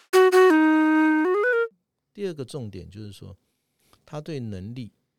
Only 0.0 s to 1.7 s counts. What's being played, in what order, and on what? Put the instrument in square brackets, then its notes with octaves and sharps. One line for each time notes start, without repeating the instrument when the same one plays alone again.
[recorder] F#4
F#4
D#4
F#4
G#4
B4
A#4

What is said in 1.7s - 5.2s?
第二个重点就是说，他对能力，